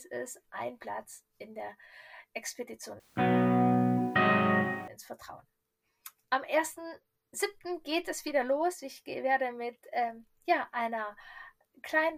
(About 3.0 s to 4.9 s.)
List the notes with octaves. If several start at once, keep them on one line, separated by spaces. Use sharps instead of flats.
B1 F#3 B3
G#2 C3 F#3 D#5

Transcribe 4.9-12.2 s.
ins Vertrauen. Am 1.7. geht es wieder los. Ich werde mit ähm, ja, einer kleinen,